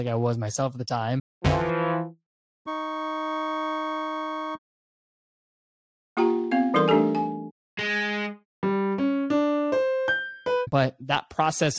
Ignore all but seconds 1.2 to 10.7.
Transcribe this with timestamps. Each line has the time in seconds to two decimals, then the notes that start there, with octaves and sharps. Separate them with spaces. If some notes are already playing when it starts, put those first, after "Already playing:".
1.44 A1 F2 D3 E3 F3
2.67 D#4 C#6
6.17 A#3 F4 G4 G5 A#5
6.51 B3 C4 F5
6.74 E3 G3 D#4 A4 A#4 C6
6.88 A3 D4 G4 A4 G#5
7.15 G#5
7.79 G#3
8.63 G3
8.98 C#4
9.30 D4
9.72 C5
10.08 G6
10.46 B4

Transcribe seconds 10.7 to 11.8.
But that process